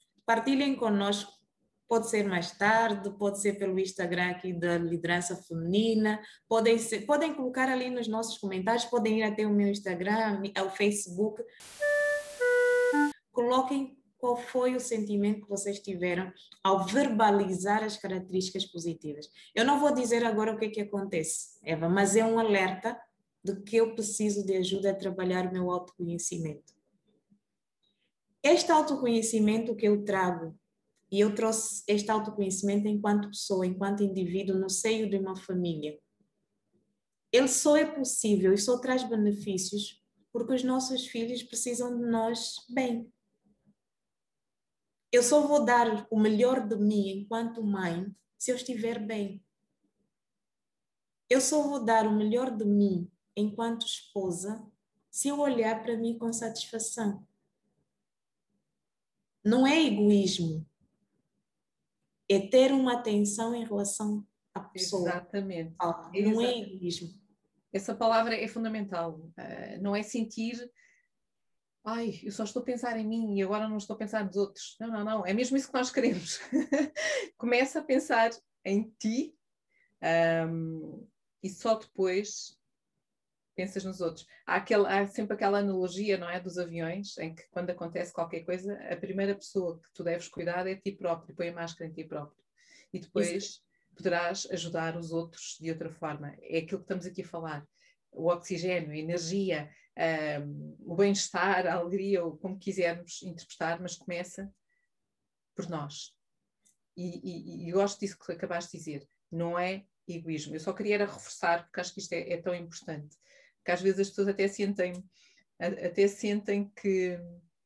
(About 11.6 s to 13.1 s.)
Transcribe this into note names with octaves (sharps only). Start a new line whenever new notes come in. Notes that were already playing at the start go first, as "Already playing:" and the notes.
D5
B4
D4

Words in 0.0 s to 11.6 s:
partilhem conosco, pode ser mais tarde, pode ser pelo Instagram aqui da Liderança Feminina, podem, ser, podem colocar ali nos nossos comentários, podem ir até o meu Instagram, ao Facebook,